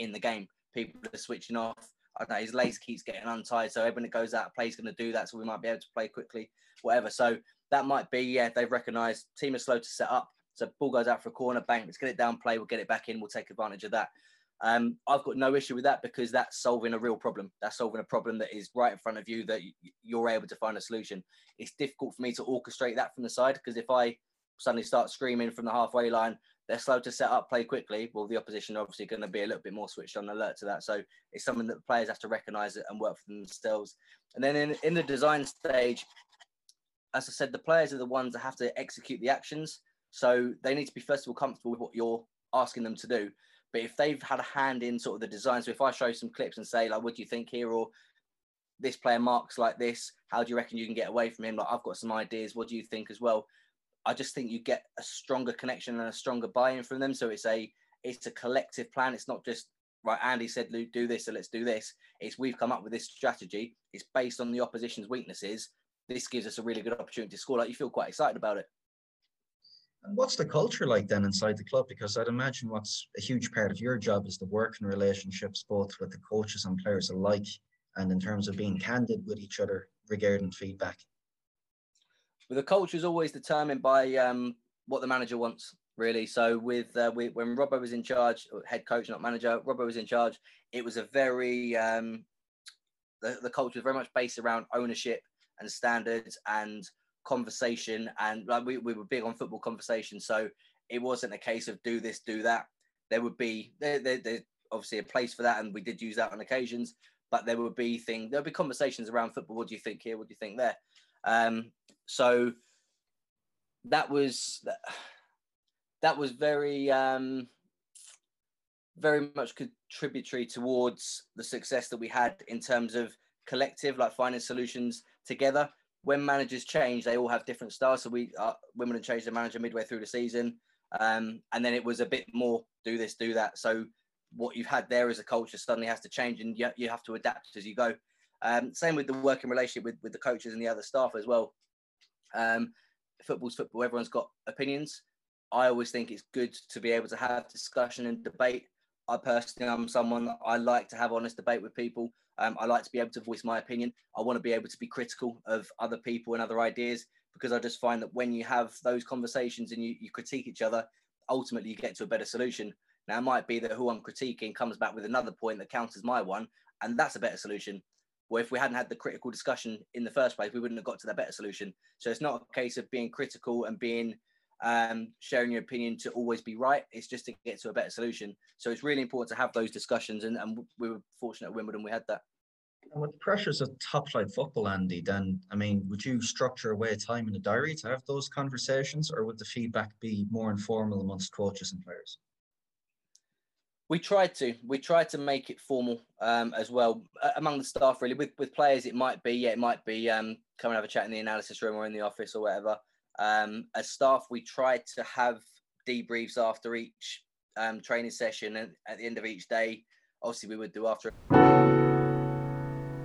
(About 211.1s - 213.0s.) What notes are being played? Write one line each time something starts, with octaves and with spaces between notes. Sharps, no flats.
C#3 E3 B3 F#4 A4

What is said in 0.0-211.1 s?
in the game. People are switching off. I know, his lace keeps getting untied. So when it goes out, play's going to do that. So we might be able to play quickly, whatever. So that might be, yeah, they've recognized team is slow to set up. So ball goes out for a corner, bang, let's get it down, play, we'll get it back in, we'll take advantage of that. Um, I've got no issue with that because that's solving a real problem. That's solving a problem that is right in front of you that you're able to find a solution. It's difficult for me to orchestrate that from the side because if I suddenly start screaming from the halfway line, they're slow to set up, play quickly. Well, the opposition are obviously going to be a little bit more switched on alert to that. So it's something that the players have to recognise it and work for themselves. And then in, in the design stage, as I said, the players are the ones that have to execute the actions. So they need to be first of all comfortable with what you're asking them to do. But if they've had a hand in sort of the design, so if I show some clips and say like, "What do you think here?" or this player marks like this, how do you reckon you can get away from him? Like I've got some ideas. What do you think as well? I just think you get a stronger connection and a stronger buy-in from them. So it's a it's a collective plan. It's not just right. Andy said, "Luke, do this, so let's do this." It's we've come up with this strategy. It's based on the opposition's weaknesses. This gives us a really good opportunity to score. Like you feel quite excited about it. And what's the culture like then inside the club? Because I'd imagine what's a huge part of your job is the working relationships, both with the coaches and players alike, and in terms of being candid with each other regarding feedback. Well, the culture is always determined by um, what the manager wants, really. So with, uh, with when Robbo was in charge, head coach, not manager, Robbo was in charge. It was a very um, the, the culture was very much based around ownership and standards and conversation. And like we, we were big on football conversation, so it wasn't a case of do this, do that. There would be there, there, there obviously a place for that, and we did use that on occasions. But there would be thing there would be conversations around football. What do you think here? What do you think there? Um, so that was that was very um, very much contributory towards the success that we had in terms of collective, like finding solutions together. When managers change, they all have different styles. So we uh, Wimbledon changed the manager midway through the season, um, and then it was a bit more do this, do that. So what you've had there as a culture suddenly has to change, and you, you have to adapt as you go. Um, same with the working relationship with, with the coaches and the other staff as well. Um, football's football. Everyone's got opinions. I always think it's good to be able to have discussion and debate. I personally, I'm someone I like to have honest debate with people. Um, I like to be able to voice my opinion. I want to be able to be critical of other people and other ideas because I just find that when you have those conversations and you, you critique each other, ultimately you get to a better solution. Now, it might be that who I'm critiquing comes back with another point that counters my one, and that's a better solution. Well, if we hadn't had the critical discussion in the first place, we wouldn't have got to that better solution. So it's not a case of being critical and being um, sharing your opinion to always be right. It's just to get to a better solution. So it's really important to have those discussions, and, and we were fortunate at Wimbledon we had that. And with the pressures of top flight football, Andy, then I mean, would you structure away time in the diary to have those conversations, or would the feedback be more informal amongst coaches and players? We tried to. We tried to make it formal um, as well among the staff. Really, with with players, it might be yeah, it might be um, come and have a chat in the analysis room or in the office or whatever. Um, as staff, we try to have debriefs after each um, training session and at the end of each day. Obviously, we would do after